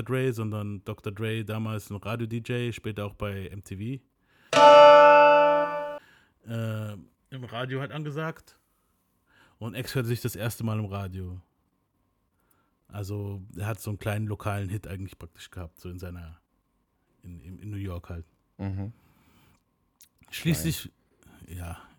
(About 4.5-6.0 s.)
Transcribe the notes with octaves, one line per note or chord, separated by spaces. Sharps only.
E3 D4